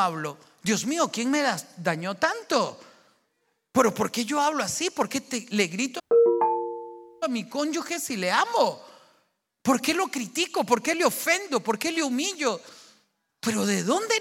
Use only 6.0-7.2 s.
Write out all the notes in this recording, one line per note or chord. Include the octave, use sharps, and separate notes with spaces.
A#4
F4
A5